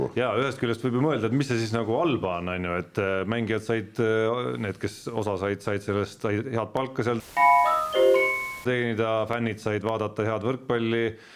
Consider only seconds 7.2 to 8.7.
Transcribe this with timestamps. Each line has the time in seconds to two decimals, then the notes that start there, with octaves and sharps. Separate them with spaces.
7.37 F5 G#5 B5 A#6 C#7
7.64 D#5 D#6 E6
7.93 F4 G4 C5 D#5 G7
8.14 C6 C#7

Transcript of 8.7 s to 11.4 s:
teenida, fännid said vaadata head võrkpalli.